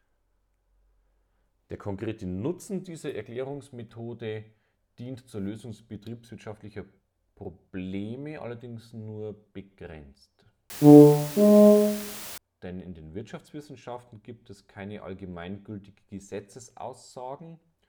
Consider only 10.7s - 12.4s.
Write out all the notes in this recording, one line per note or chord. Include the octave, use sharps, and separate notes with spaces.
D3
G#3